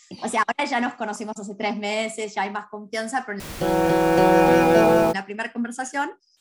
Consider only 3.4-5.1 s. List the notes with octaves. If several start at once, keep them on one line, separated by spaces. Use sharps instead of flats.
E3 F#3
F#3
F#3
B2
A3